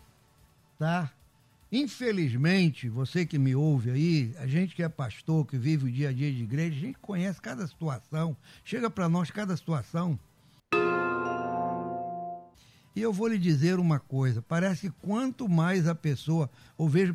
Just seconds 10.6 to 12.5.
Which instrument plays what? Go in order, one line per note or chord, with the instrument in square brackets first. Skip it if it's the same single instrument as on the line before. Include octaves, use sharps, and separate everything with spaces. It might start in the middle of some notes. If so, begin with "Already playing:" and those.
[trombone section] F2 B2 F3 [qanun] F4 [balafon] G#4
[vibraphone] F5